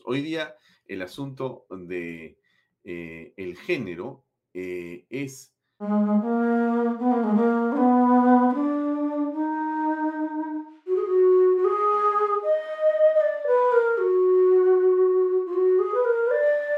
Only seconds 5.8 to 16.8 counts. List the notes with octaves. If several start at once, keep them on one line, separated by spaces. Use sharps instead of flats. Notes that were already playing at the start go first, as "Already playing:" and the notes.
Already playing: G#3
A#3
B3
A#3
G#3
A#3
D4
B3
B3
D4
D#4
F#4
G#4
F#4
F#4
G#4
D#5
D#5
D5
B4
A#4
F#4
F4
F#4
G#4
B4
A#4
B4
D5